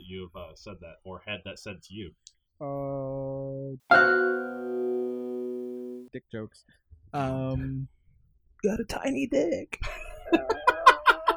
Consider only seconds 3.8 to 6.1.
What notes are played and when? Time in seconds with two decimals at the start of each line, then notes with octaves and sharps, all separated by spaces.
3.91 B2 F#4 C5 F5 F6 F#6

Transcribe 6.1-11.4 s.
dick jokes. Um, Got a tiny dick.